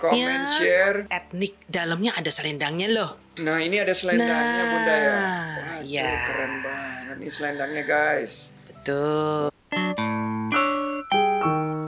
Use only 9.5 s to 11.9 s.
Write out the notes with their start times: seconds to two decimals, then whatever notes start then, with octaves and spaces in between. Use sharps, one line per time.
9.72 F#3 D4 D5
9.98 A2
10.52 D4 C#5 E6 F#6 D7
11.12 G3 G#4 G5
11.41 D#3 C#6 E6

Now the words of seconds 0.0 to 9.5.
Dompetnya comment, share. Etnik dalamnya ada selendangnya loh. Nah, ini ada selendangnya Nah, Bunda ya. Waduh, ya. keren banget nih selendangnya guys. Betul.